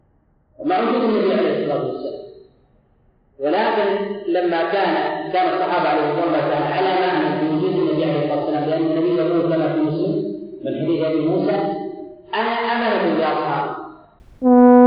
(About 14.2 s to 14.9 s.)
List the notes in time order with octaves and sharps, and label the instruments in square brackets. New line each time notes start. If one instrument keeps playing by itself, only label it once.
[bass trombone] B3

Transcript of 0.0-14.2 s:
ومع وجود النبي عليه الصلاة والسلام. ولكن لما كان كان الصحابة عليه الله تعالى على معنى في وجود النبي عليه الصلاة والسلام لأن النبي يقول كما في مسلم من حديث أبي موسى أنا امنه باصحابي